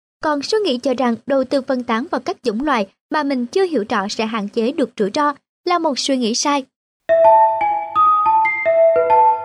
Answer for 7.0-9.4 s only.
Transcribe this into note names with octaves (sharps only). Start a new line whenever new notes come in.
E5
A5
G#5
D#6
A5
C7
E5
B4
A5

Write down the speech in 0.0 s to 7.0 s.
còn số nghĩ cho rằng đầu tư phân tán vào các chủng loại mà mình chưa hiểu rõ sẽ hạn chế được rủi ro là một suy nghĩ sai.